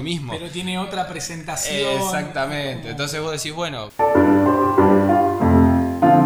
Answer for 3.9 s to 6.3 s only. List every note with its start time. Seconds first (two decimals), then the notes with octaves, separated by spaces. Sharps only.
3.99 A4 D5
4.15 G2 G3 D4
4.46 G4 C5
4.62 G4
4.77 G2 G3 D4 G4
5.09 F4
5.40 F2 C3 A3
6.02 D3 F3 C4 F4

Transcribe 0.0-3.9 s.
mismo. Pero tiene otra presentación. Exactamente. Como- Entonces vos decís, bueno,